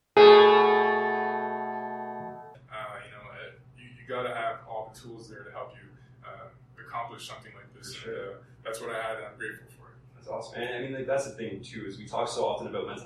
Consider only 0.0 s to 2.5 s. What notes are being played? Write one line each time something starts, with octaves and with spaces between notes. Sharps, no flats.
B2 A3 G#4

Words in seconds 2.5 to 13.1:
uh, you know, uh, you, you got to have all the tools there to help you uh, accomplish something like this. For And uh, that's what I had, and I'm grateful for it. That's awesome. And I mean, like that's the thing too is we talk so often about mental